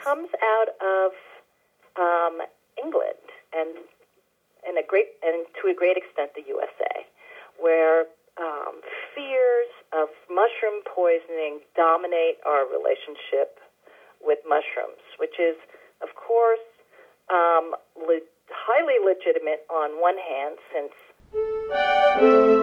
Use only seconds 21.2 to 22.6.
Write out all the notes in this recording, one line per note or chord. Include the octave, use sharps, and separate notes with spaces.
A4
D5 F#5 G5
A3 C4 A4 E5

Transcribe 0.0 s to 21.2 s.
comes out of um, England and in a great and to a great extent the USA, where um, fears of mushroom poisoning dominate our relationship with mushrooms, which is, of course, um, le- highly legitimate on one hand, since